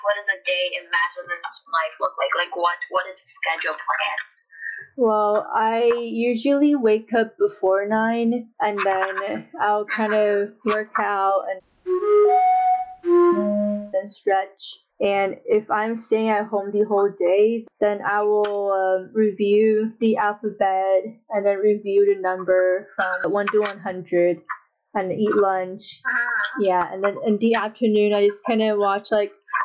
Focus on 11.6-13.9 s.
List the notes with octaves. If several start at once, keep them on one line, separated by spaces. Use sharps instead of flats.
F#4
G#4
F#5
F4
G#3